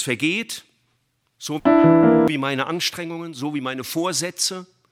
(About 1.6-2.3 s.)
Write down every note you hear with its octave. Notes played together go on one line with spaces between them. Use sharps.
D4 E4
E3
A#3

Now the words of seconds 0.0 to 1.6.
vergeht, so